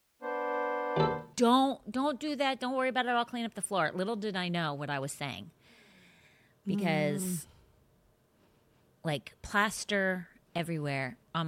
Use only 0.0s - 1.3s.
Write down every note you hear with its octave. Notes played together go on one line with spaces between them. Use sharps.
B3 D4 C5
D#2 A4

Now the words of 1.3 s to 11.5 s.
don't, don't do that. Don't worry about it. I'll clean up the floor. Little did I know what I was saying because like plaster everywhere on